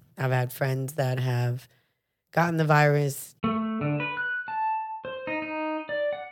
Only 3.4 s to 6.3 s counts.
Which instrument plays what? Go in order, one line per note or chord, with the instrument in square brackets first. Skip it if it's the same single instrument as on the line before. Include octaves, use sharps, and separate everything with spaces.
[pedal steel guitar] A3
D3
B4
F#6
A5
C5
D#4
D#4
D5
F#5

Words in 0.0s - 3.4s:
I've had friends that have gotten the virus.